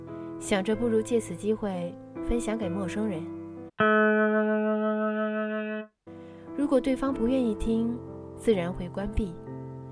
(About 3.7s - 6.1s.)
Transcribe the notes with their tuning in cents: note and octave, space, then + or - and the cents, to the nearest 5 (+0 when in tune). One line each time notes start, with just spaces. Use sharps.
A3 -45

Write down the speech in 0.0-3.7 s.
想着不如借此机会。分享给陌生人，